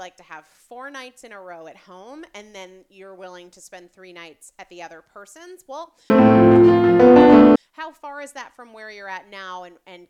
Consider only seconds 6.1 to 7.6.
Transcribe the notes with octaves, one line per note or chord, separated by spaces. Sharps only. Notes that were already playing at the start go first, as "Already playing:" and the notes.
Already playing: A3 C4
A2
F3
F3
F4
F3
B3
D4
A3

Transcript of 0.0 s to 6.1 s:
like to have four nights in a row at home and then you're willing to spend three nights at the other person's. Well,